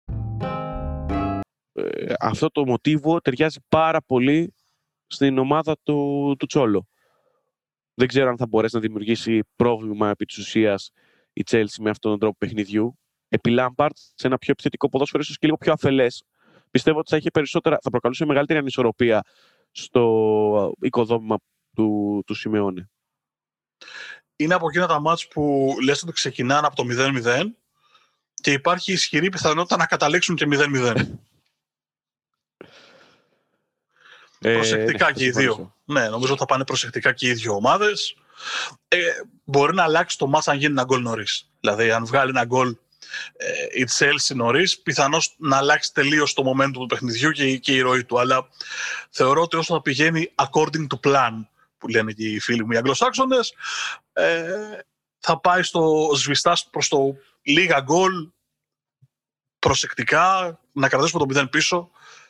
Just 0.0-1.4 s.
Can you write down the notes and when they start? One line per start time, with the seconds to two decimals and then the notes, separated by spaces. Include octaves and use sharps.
0.09 C2 A2 C3
0.40 D#3 G#3 C4
0.73 D#1 D2
1.09 G2 G#4 E5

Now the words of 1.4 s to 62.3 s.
ε, αυτό το μοτίβο ταιριάζει πάρα πολύ στην ομάδα του, του Τσόλο. Δεν ξέρω αν θα μπορέσει να δημιουργήσει πρόβλημα επί της ουσίας η Τσέλσι με αυτόν τον τρόπο παιχνιδιού. Επί Λάμπαρτ, σε ένα πιο επιθετικό ποδόσφαιρο, ίσως και λίγο πιο αφελές. Πιστεύω ότι θα, είχε περισσότερα, θα προκαλούσε μεγαλύτερη ανισορροπία στο οικοδόμημα του, του Σιμεώνε. Είναι από εκείνα τα μάτς που λες ότι ξεκινάνε από το 0-0 και υπάρχει ισχυρή πιθανότητα να καταλήξουν και 0-0. Ε, προσεκτικά και οι δύο. Ναι, νομίζω ότι θα πάνε προσεκτικά και οι δύο ομάδες. Ε, μπορεί να αλλάξει το μάτς αν γίνει ένα γκολ νωρίς. Δηλαδή, αν βγάλει ένα γκολ ε, η Chelsea νωρίς, πιθανώς να αλλάξει τελείως το momentum του παιχνιδιού και, και η ροή του. Αλλά θεωρώ ότι όσο θα πηγαίνει according to plan, που λένε και οι φίλοι μου οι Αγγλοσάξονε, ε, θα πάει στο σβηστά προς το λίγα γκολ προσεκτικά, να κρατήσουμε το 0 πίσω